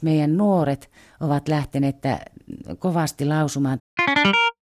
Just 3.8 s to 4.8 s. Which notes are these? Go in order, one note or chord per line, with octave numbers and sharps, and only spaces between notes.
F4
C#4
D4
G3
A#4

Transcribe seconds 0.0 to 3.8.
meidän nuoret ovat lähteneet kovasti lausumaan